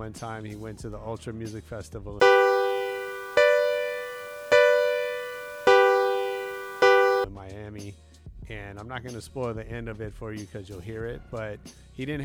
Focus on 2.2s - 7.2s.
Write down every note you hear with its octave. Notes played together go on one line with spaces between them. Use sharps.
G4 B4
B4 D5
B4 D5
G4 B4
G4 B4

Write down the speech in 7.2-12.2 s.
in Miami. And I'm not going to spoil the end of it for you because you'll hear it. But he didn't